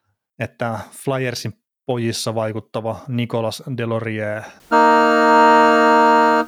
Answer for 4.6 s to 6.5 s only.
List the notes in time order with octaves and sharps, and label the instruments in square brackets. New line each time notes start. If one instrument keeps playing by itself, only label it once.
[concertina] A#3 D#4 F6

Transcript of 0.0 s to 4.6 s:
että Flyersin pojissa vaikuttava Nicolas Delorier,